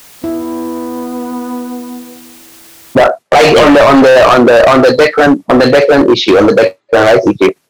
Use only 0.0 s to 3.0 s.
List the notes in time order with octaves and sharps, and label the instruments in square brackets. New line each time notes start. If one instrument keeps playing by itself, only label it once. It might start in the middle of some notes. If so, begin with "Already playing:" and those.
[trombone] B3 [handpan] E4